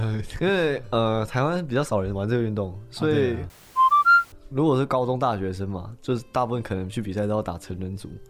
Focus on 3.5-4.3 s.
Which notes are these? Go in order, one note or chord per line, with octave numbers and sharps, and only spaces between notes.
C6
D6
F6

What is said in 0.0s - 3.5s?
因为呃，台湾比较少人玩这个运动，所以